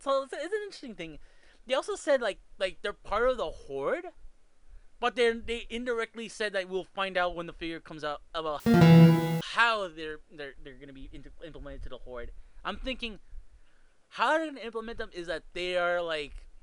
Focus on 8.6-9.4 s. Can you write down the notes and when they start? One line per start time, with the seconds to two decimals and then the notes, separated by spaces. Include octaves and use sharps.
8.66 A#3
8.74 F3
8.81 E3